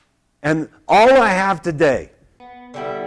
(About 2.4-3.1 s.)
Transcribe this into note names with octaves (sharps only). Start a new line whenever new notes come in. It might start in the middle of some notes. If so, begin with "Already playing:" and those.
Already playing: B3
D3 G3 B3 E4